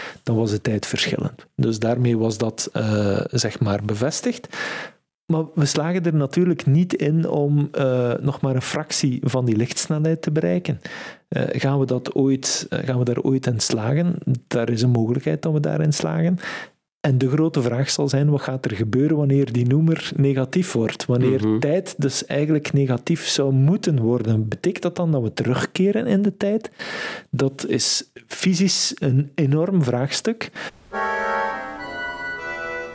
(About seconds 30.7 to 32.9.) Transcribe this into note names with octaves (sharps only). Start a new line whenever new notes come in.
G#3 A3 G4 A4 A#4 C#5
A3 C4 D4
F2 C#3 B5 F#6
E2 A#2 B4 E5 D6 E6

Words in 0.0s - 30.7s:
dan was de tijd verschillend. Dus daarmee was dat uh, zeg maar bevestigd. Maar we slagen er natuurlijk niet in om uh, nog maar een fractie van die lichtsnelheid te bereiken. Uh, gaan, we dat ooit, uh, gaan we daar ooit in slagen? Daar is een mogelijkheid dat we daarin slagen. En de grote vraag zal zijn, wat gaat er gebeuren wanneer die noemer negatief wordt? Wanneer mm -hmm. tijd dus eigenlijk negatief zou moeten worden. Betekent dat dan dat we terugkeren in de tijd? Dat is fysisch een enorm vraagstuk,